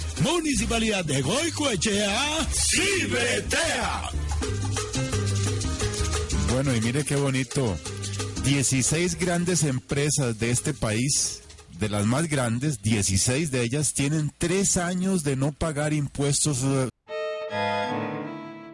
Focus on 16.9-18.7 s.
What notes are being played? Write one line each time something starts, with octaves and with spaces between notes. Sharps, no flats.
A4 D#5
G#2 B4 D#5 F5 A5 G#6
A2 D3 D#3 B3
E4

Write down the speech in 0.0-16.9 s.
Municipalidad de Goicoechea, ¡Cibetea! Bueno, y mire qué bonito. 16 grandes empresas de este país, de las más grandes, 16 de ellas tienen tres años de no pagar impuestos so-